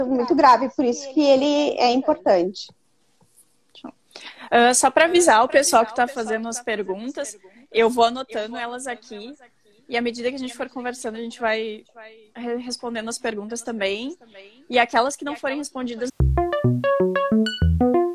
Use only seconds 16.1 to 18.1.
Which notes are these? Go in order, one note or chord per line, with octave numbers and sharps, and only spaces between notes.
C2
F4
D5
B2
C#5
F#3
C#5
A3
F#6
E2
B3
F4